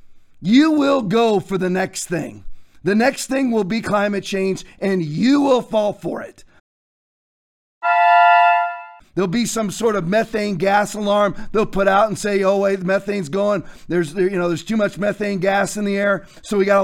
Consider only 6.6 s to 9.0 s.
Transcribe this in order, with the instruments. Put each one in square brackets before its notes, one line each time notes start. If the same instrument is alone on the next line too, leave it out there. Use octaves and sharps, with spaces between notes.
[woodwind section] F5 A5 B5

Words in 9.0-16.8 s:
There'll be some sort of methane gas alarm they'll put out and say, "Oh wait, the methane's going. There's you know there's too much methane gas in the air, so we got to